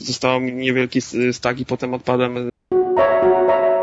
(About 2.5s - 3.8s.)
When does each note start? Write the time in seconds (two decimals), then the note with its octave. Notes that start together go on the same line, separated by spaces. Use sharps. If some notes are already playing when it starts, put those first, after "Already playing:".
2.72 F#4
2.97 C#5 E5 A#5
3.23 F#4
3.48 C#5 E5 A#5